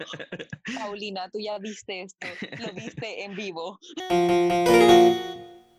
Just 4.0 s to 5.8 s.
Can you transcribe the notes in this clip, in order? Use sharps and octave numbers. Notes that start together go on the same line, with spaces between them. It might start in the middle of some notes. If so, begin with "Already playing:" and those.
Already playing: F#4
F3
F3
F3
A#2 B4
A#4
G#4
F3 F#4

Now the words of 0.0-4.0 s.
Paulina, tú ya viste esto, lo viste en vivo,